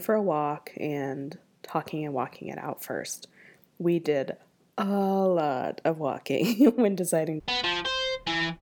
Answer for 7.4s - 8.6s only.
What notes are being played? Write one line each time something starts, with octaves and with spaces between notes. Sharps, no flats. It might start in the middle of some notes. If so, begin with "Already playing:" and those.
B3
F3
C5
E3